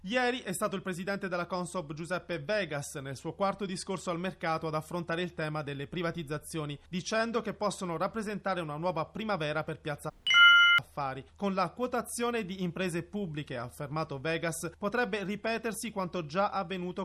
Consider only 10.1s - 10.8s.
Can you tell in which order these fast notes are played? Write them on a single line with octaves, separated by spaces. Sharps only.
F#7 C7 F6